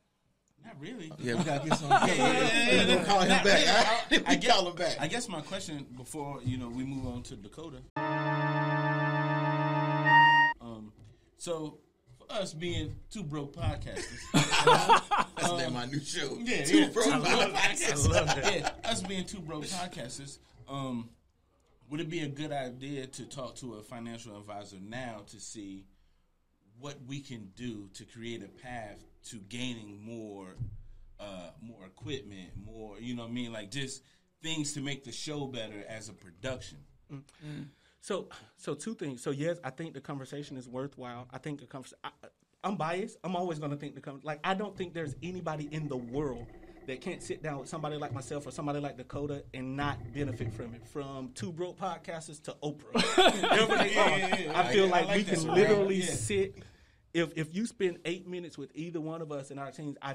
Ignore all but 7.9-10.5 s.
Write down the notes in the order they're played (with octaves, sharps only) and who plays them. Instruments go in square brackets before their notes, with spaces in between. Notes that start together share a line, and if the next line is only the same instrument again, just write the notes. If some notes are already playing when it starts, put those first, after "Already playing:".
[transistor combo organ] D3 D#4 A5
[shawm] A#5